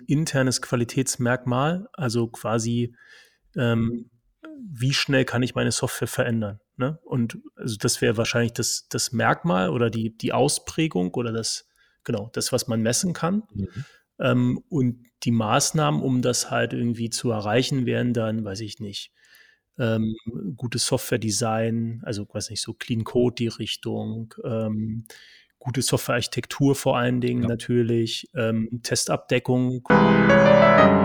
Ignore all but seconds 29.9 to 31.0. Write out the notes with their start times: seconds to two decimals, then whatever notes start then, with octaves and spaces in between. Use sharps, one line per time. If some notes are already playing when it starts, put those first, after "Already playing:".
Already playing: C2 C3 E3 G#3 B4
30.30 C#5
30.46 D5
30.62 E5
30.78 F#2 D3 G3 D#5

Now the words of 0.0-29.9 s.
internes Qualitätsmerkmal, also quasi ähm, wie schnell kann ich meine Software verändern. Ne? Und also das wäre wahrscheinlich das, das Merkmal oder die, die Ausprägung oder das, genau, das, was man messen kann. Mhm. Ähm, und die Maßnahmen, um das halt irgendwie zu erreichen, wären dann, weiß ich nicht, ähm, gutes Software-Design, also weiß nicht, so Clean Code die Richtung, ähm, gute Softwarearchitektur vor allen Dingen ja. natürlich, ähm, Testabdeckung,